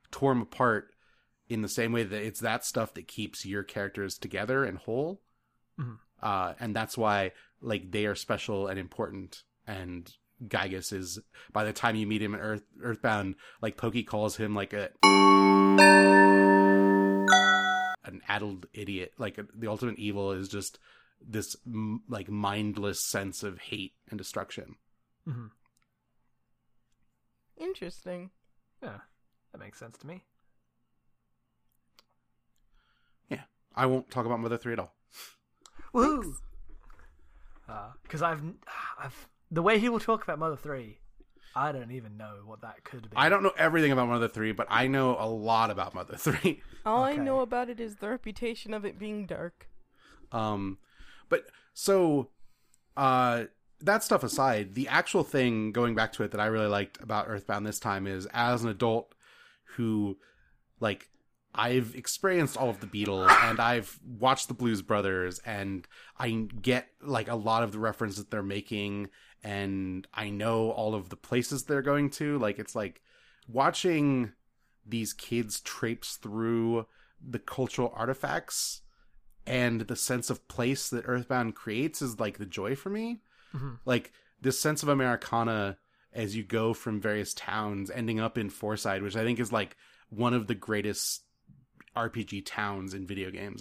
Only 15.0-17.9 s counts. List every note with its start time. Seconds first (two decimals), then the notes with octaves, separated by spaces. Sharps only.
15.03 G2 A5 C#6 C#7
15.78 D5 A#5 A6
17.28 F#5 E6 F#6